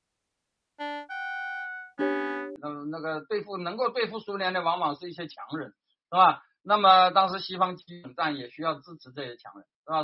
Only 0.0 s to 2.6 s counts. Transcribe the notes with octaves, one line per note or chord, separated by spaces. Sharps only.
D4
F#5 G5
B3 C#4 D4 G4 C#5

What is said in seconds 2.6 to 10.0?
那那个对付能够对付苏联的，往往是一些强人，是吧？那么当时西方冷战也需要支持这些强人，是吧？